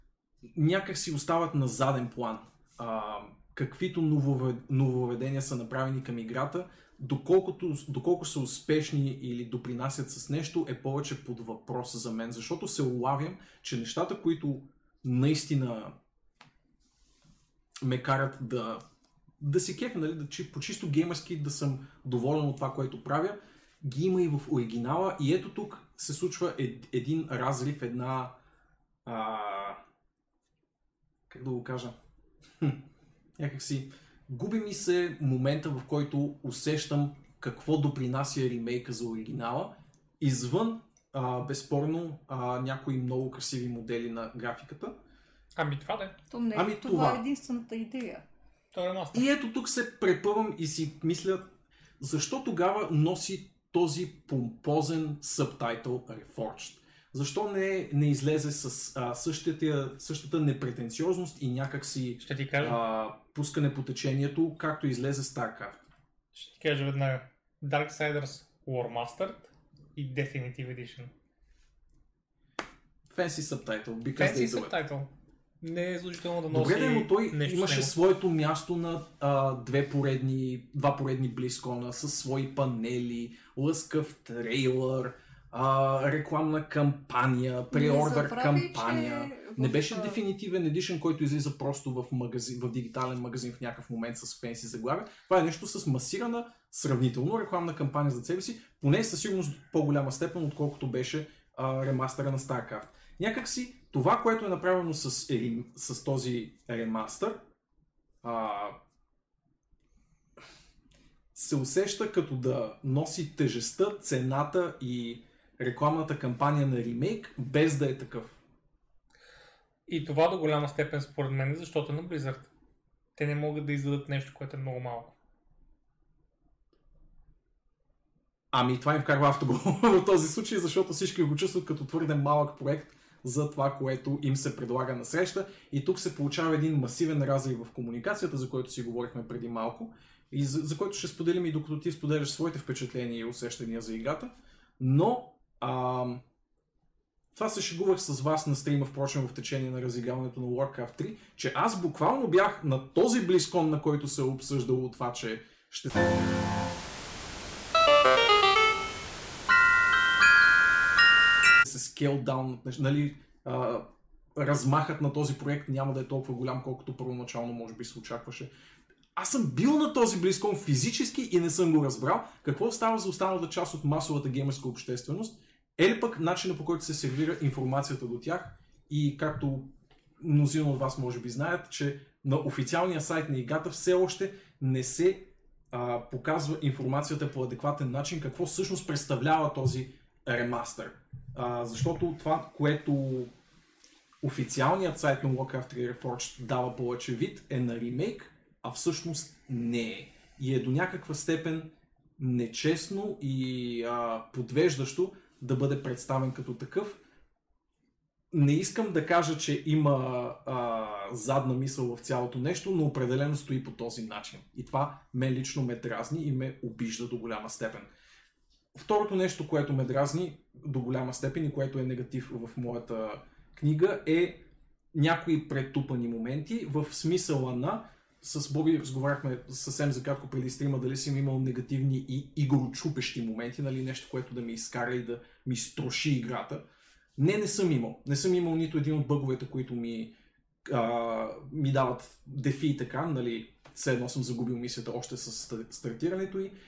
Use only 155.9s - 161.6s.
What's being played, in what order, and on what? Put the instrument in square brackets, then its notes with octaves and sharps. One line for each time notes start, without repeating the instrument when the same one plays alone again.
[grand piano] G#1 F2 A6
[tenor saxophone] E5
D4
C3
A#4
G#4
G4
A4
[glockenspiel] C6 F6 F#6 A#6 B6 E7
E6 G6 G7
D6 F6 F#6 G#6 D7 D#7
F#6 G6
D6 F6 F#6 A#6 F7
F6 B6 D7 E7